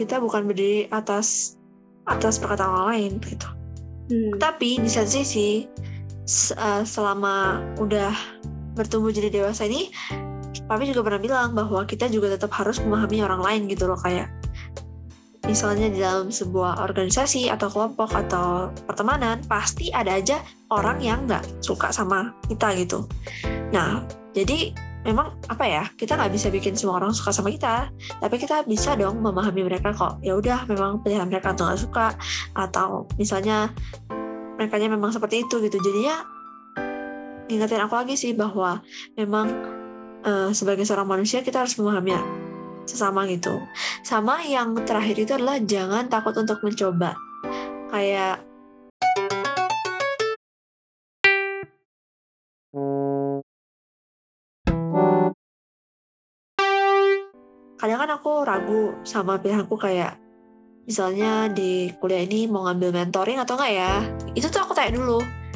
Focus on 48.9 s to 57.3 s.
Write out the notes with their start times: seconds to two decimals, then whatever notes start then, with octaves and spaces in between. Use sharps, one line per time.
49.02 F#5
49.16 G3
49.30 G3
49.45 C#4
49.57 F#4
49.70 A5
49.85 F#4
50.00 C#5
50.20 A4
51.24 G4
52.75 C#3
54.67 E3
54.92 F#3 G3 D4
56.59 G4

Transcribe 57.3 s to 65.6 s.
kadang kan aku ragu sama pilihanku kayak misalnya di kuliah ini mau ngambil mentoring atau enggak ya? Itu tuh aku tanya dulu.